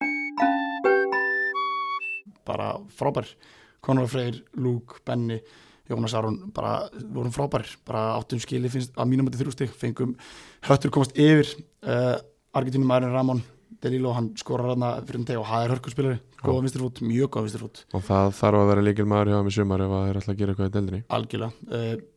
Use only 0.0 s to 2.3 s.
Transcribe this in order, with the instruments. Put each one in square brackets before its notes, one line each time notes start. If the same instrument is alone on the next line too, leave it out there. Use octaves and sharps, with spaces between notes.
[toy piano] D4 [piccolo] C#7
[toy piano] C#4 F5 B5 [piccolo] A5
[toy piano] G4 B4 G5 [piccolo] G6
[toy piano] B5 [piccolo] A6
[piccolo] C#6
E7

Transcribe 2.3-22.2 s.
bara frábær. Conor Freyr, Luke, Benny Jónas Aron, bara vorum frábær bara áttum skili, finnst að mínum að þrjústi fengum höttur komast yfir uh, Argentínum Aron Ramon Delilo, hann skorar hana fyrir um teg og það er hörkurspilari, góða vinstirfút, mjög góða vinstirfút og það þarf að vera líkil maður hjá þeim í sumar ef það er alltaf að gera eitthvað í deildinni. Algjörlega, uh,